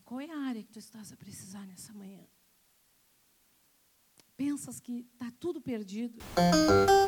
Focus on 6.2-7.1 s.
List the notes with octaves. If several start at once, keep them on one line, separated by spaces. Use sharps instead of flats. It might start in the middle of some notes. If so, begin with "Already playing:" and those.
F3
D#4
G2
G4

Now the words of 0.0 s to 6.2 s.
Qual é a área que tu estás a precisar nessa manhã? Pensas que está tudo perdido?